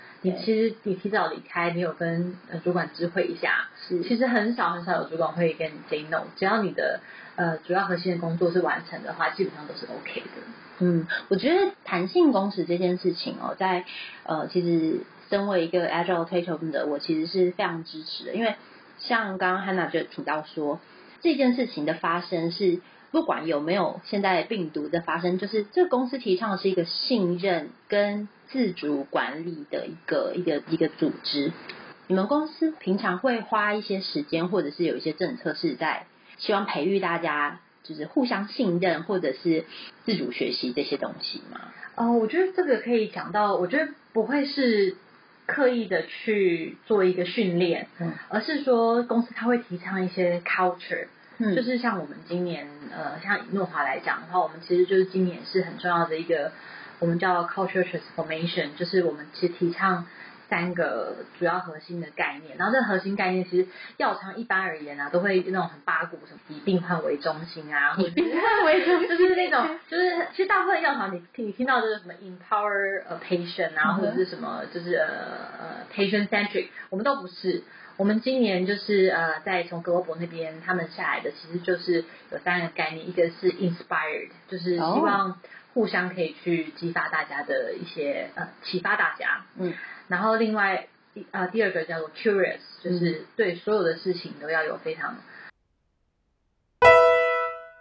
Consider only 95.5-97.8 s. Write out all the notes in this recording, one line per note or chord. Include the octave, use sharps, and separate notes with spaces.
B4 E5